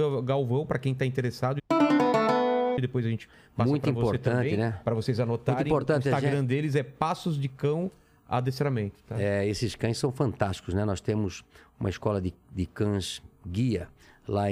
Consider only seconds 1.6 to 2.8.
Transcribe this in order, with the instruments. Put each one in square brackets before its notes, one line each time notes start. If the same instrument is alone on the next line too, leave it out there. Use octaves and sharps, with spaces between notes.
[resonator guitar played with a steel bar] E4
D4
C4
B3
A3
B3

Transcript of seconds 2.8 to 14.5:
e depois a gente passa para você importante, também, né? para vocês anotarem. Muito importante, o Instagram gente. deles é Passos de Cão Adestramento. Tá? É, esses cães são fantásticos, né? Nós temos uma escola de, de cães guia lá